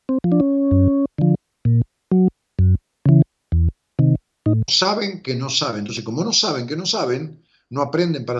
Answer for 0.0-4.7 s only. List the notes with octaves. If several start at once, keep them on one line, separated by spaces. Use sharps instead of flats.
C4
F3
D4
C#4
F#2
D3 F3
A#2
F#3
F#2
C#3 E3
E2
C3 D#3
A2 D#4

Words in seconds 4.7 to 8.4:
saben que no saben. Entonces, como no saben que no saben, no aprenden para